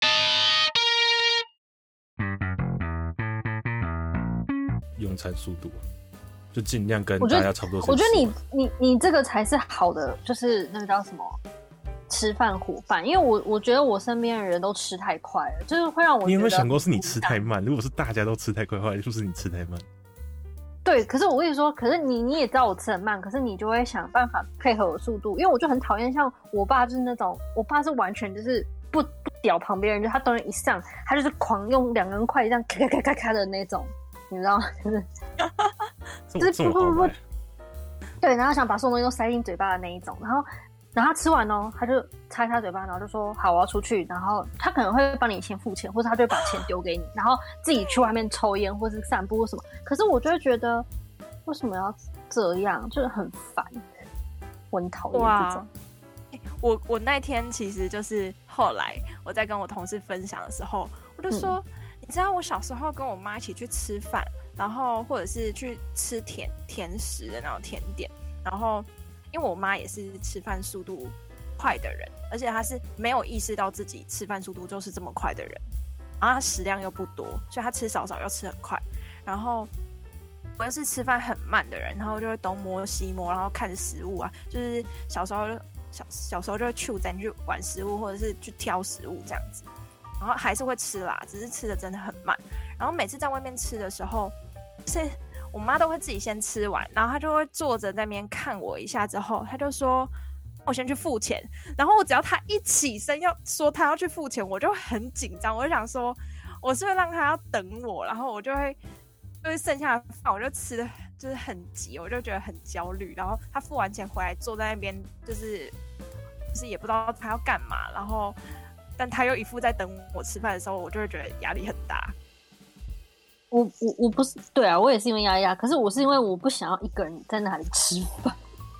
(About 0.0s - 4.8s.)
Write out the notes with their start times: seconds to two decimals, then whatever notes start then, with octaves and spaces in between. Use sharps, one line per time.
0.03 D#5 A5
0.76 A#4
2.19 G2
2.41 F#2
2.58 F1
2.80 E2
3.19 A2
3.45 A2
3.65 A#2
3.81 E2
4.14 A#1
4.49 C#4
4.68 A#1